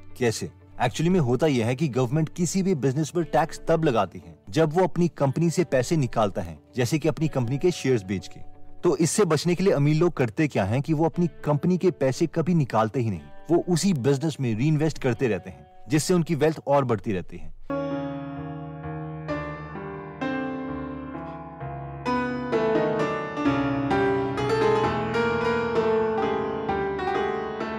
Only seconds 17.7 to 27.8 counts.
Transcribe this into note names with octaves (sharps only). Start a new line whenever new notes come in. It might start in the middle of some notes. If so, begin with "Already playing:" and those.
Already playing: D#2 C#4 C#5
C#3
D#2
D#2
D2 D4 D5
G3
D3 C4 C5
D2
E3
C#2
C#3 B3 B4
E3 A3 A4
D#3 D#4
D3 F#3 D4
D4
B1 C#3 C#4
B1 G3 G4
B1 G#4
A4
G#3 G#4
G#4
E2 A3 A4
A#3 A#4
E2
B4
A#3 A#4
F3 A3 A4
G4
C#3 G#3 G#4
D2 G3 G4
F#4
G4
G#3 A3 G#4
A3 A4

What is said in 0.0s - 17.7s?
कैसे? एक्चुअली में होता यह है कि गवर्नमेंट किसी भी बिज़नेस पर टैक्स तब लगाती है जब वो अपनी कंपनी से पैसे निकालता है, जैसे कि अपनी कंपनी के शेयर्स बेच के। तो इससे बचने के लिए अमीर लोग करते क्या हैं कि वो अपनी कंपनी के पैसे कभी निकालते ही नहीं। वो उसी बिज़नेस में री करते रहते हैं, जिससे उनकी वेल्थ और बढ़ती रहती है।